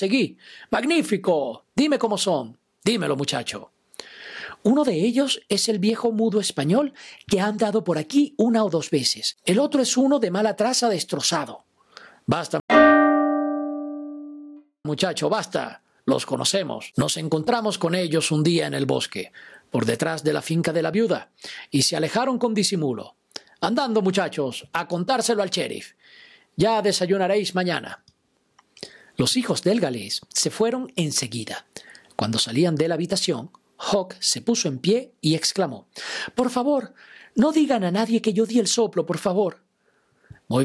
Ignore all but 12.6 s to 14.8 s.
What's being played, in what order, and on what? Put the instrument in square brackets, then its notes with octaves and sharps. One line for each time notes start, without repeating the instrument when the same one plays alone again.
[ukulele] D4 G4 D#5 F5